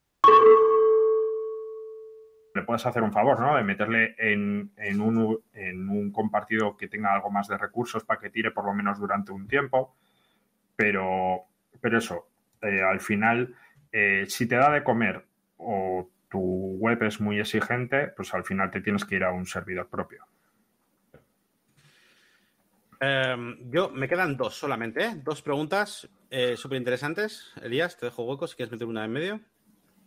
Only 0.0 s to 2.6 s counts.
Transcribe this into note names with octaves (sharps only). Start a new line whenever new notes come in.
A4 C#6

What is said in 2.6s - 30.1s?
le puedes hacer un favor, ¿no? De meterle en, en, un, en un compartido que tenga algo más de recursos para que tire por lo menos durante un tiempo. Pero, pero eso, eh, al final, eh, si te da de comer o tu web es muy exigente, pues al final te tienes que ir a un servidor propio. Em, yo me quedan dos solamente, ¿eh? dos preguntas súper interesantes. Elías, te dejo hueco si quieres meter una en medio.